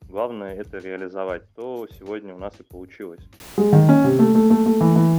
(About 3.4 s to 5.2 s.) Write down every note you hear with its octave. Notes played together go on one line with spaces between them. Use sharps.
G#3
D#3
C#4
C3
A3
A3
A3
A3
E3
E3